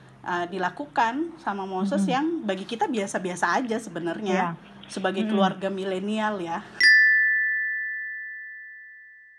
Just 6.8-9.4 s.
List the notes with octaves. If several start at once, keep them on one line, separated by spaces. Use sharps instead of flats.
A6 B6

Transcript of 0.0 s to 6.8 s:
uh, dilakukan sama Moses yang bagi kita biasa-biasa aja sebenarnya sebagai keluarga milenial ya